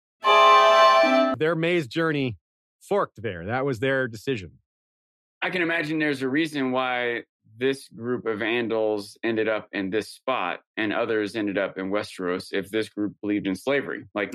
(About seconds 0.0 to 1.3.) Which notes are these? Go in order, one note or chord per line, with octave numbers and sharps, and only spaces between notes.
G#4 C5 D5 E5 G5 A5 C6
C4 D4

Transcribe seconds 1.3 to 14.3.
their maze journey forked there. That was their decision. I can imagine there's a reason why this group of Andals ended up in this spot and others ended up in Westeros if this group believed in slavery. Like